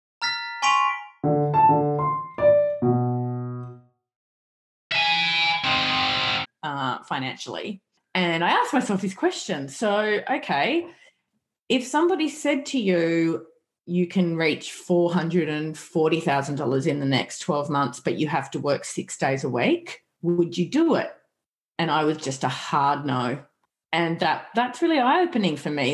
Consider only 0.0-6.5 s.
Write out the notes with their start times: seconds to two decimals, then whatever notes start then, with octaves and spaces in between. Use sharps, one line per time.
0.22 A#5 F6 A6 B6
0.62 G#5 C6 C#6 B6 D7 F7
1.24 D3
1.54 A5
1.69 D3
1.99 C6
2.38 D5
2.82 B2
4.92 E5 G#5
5.64 C4 D#4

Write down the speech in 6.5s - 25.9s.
uh, financially. And I asked myself this question. So, okay, if somebody said to you, you can reach $440,000 in the next 12 months, but you have to work six days a week, would you do it? And I was just a hard no and that that's really eye opening for me.